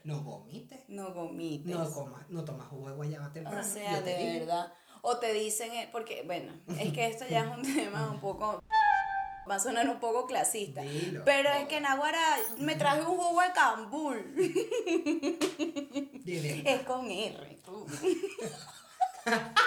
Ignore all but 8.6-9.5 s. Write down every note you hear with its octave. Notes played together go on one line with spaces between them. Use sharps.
A5
G#5
G5